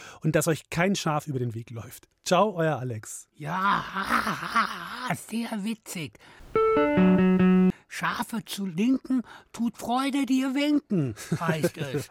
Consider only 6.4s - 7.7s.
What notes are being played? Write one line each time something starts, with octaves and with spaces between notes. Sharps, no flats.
A4
D4
F#3
F#3
F#3